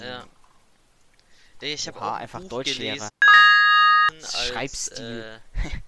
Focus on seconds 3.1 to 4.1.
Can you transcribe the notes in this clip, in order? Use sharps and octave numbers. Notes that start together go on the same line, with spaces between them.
G#6
D#6
A#6